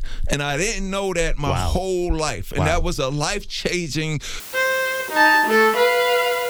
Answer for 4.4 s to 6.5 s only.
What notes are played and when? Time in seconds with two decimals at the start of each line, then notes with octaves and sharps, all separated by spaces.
4.54 C5
5.11 D#4 A5
5.46 A3 A4
5.76 B4 F5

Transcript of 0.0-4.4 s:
And I didn't know that my Wow. whole life. And Wow. that was a life changing,